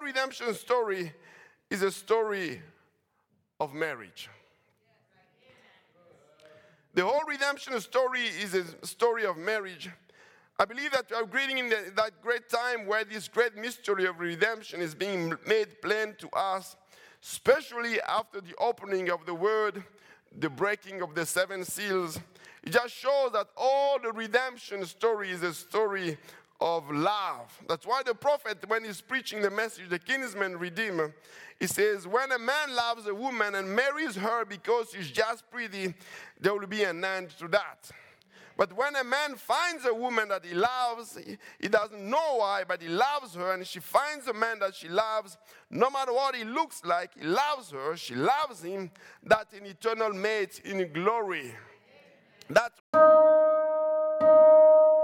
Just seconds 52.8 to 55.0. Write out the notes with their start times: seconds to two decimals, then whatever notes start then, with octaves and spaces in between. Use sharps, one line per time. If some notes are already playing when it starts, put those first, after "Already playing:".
52.94 D#4
54.21 D#4